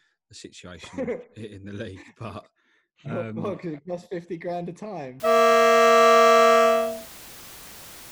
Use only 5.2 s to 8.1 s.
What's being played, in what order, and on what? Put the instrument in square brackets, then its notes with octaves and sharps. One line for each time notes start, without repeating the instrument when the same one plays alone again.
[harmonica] A#3 E5